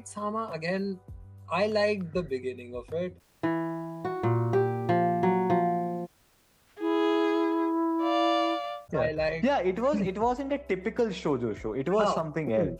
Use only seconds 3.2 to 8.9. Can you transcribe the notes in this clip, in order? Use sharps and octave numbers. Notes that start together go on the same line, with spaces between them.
E3
F#4
A#2
G4
F3
F#3
F3
E4 G#4
D5 F5